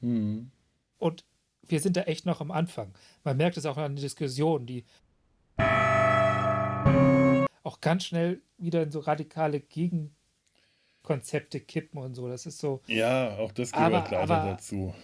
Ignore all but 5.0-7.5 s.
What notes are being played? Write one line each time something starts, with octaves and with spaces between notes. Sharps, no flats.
G2 B2 E5
C#3 F3 C4 C#5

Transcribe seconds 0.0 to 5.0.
Mhm. Und wir sind da echt noch am Anfang. Man merkt es auch an den Diskussionen, die